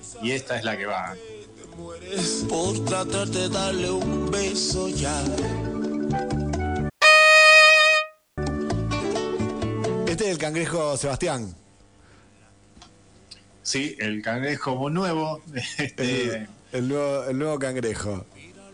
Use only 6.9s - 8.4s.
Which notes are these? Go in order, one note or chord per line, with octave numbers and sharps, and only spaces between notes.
D#5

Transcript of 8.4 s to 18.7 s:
Este es el cangrejo Sebastián. Sí, el cangrejo nuevo. Este, El, el nuevo, el nuevo cangrejo.